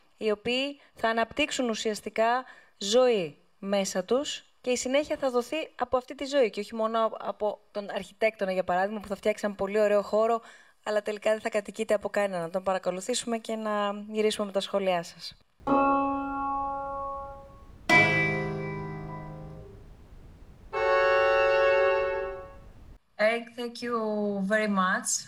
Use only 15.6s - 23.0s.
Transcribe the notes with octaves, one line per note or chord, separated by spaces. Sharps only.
C#4 E6
G#2 C3 D#3 E4
F#4 G4 A4 C#5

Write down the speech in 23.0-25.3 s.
Eric, thank you very much